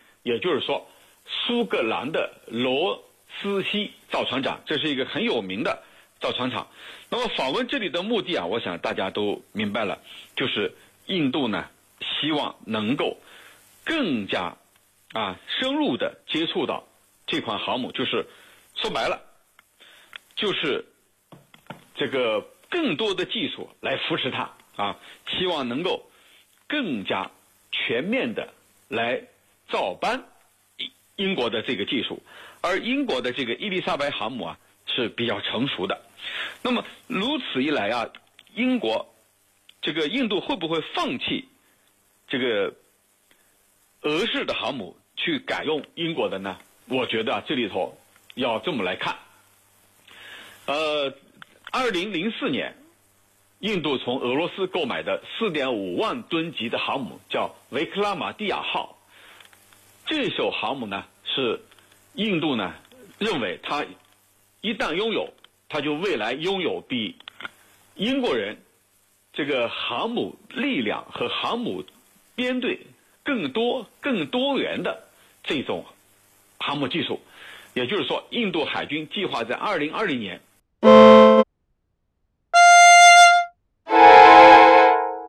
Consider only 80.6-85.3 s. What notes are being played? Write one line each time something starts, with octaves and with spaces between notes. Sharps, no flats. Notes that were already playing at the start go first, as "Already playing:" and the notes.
A3 C5
F5
E4 A4 A#4 C5 F#5 G#5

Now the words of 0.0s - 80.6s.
也就是说，苏格兰的罗斯西造船厂，这是一个很有名的。造船厂，那么访问这里的目的啊，我想大家都明白了，就是印度呢希望能够更加啊深入的接触到这款航母，就是说白了，就是这个更多的技术来扶持它啊，希望能够更加全面的来照搬英国的这个技术，而英国的这个伊丽莎白航母啊是比较成熟的。那么如此一来啊，英国这个印度会不会放弃这个俄式的航母去改用英国的呢？我觉得这里头要这么来看。呃，二零零四年，印度从俄罗斯购买的四点五万吨级的航母叫维克拉玛蒂亚号，这艘航母呢是印度呢认为它一旦拥有。它就未来拥有比英国人这个航母力量和航母编队更多、更多元的这种航母技术，也就是说，印度海军计划在二零二零年